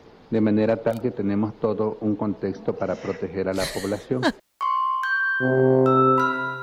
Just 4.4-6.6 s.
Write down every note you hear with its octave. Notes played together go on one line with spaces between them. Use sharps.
C6 C#6
G6
C3
E6
B5 F6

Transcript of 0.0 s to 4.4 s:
de manera tal que tenemos todo un contexto para proteger a la población.